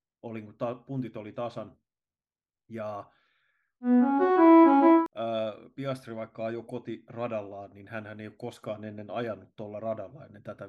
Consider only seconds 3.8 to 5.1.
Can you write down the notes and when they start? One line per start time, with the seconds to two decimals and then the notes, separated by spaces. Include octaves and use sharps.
3.82 B3
4.01 C#4
4.20 F#4
4.38 E4
4.66 C#4
4.82 E4